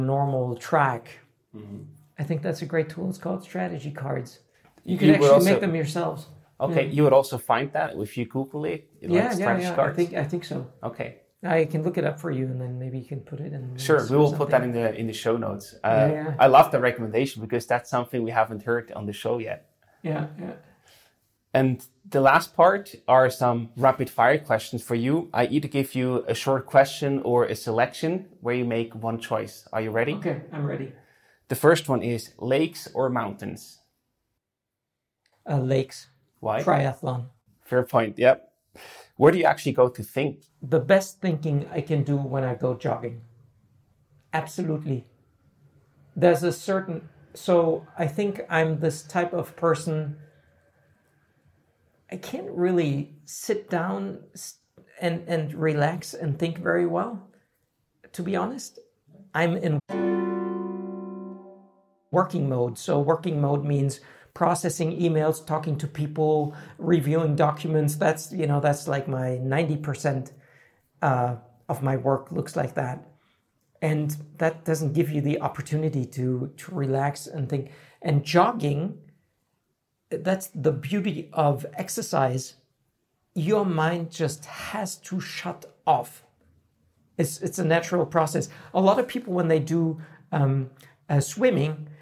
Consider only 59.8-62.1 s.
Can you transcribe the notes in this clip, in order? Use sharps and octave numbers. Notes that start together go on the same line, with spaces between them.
G3 C4 F4 F#4 A4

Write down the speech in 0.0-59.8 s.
normal track. Mm-hmm. I think that's a great tool. It's called strategy cards. You can you actually also, make them yourselves. Okay, yeah. you would also find that if you Google it. yeah, yeah, yeah. Cards. I think I think so. Okay. I can look it up for you, and then maybe you can put it in. Sure, we will put that in the in the show notes. Uh, yeah, yeah. I love the recommendation because that's something we haven't heard on the show yet. Yeah, yeah. And the last part are some rapid fire questions for you. I either give you a short question or a selection where you make one choice. Are you ready? Okay, I'm ready. The first one is lakes or mountains? Uh, lakes. Why? Triathlon. Fair point. Yep. Where do you actually go to think? The best thinking I can do when I go jogging. Absolutely. There's a certain. So I think I'm this type of person. I can't really sit down and, and relax and think very well, to be honest. I'm in